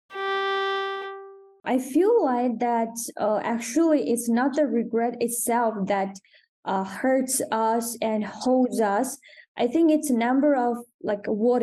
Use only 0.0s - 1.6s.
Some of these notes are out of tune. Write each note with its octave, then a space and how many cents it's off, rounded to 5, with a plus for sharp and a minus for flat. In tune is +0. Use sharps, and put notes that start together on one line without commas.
G4 -5